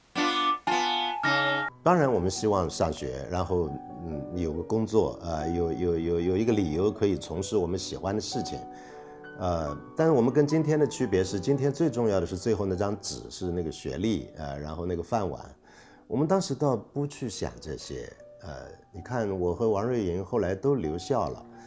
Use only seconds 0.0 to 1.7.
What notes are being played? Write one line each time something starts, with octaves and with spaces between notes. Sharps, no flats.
B3 D4 F4
B3 F4 G#5 A5
C#3 D#4 F6 A#6